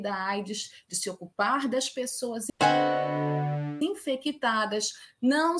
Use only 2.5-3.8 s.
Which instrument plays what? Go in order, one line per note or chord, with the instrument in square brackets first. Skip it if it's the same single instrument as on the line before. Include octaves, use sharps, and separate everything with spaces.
[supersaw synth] D3 [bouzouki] B3 F#4 [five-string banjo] C4 C5 G#5 [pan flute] D#5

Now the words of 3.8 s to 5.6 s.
infectadas, não